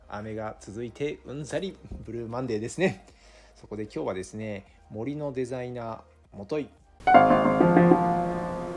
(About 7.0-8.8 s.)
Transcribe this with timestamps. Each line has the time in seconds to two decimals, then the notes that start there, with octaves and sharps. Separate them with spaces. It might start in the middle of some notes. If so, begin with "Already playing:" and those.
7.07 F#5
7.14 G#1 F5
7.30 G#1
7.45 G#1
7.60 F3
7.77 F3
7.91 F3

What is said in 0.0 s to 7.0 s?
雨が続いてうんざりブルーマンデーですね。そこで今日はですね森のデザイナーもとい